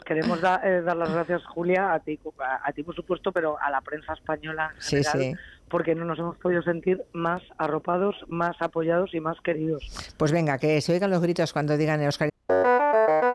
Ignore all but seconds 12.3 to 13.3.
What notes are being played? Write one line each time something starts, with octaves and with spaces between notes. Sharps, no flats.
F#2
B3
D4
A3
D#3
B3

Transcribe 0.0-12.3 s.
queremos da- eh, dar las gracias, Julia, a ti, a, a ti por supuesto, pero a la prensa española en Sí, general, sí. Porque no nos hemos podido sentir más arropados, más apoyados y más queridos. Pues venga, que se oigan los gritos cuando digan el Oscar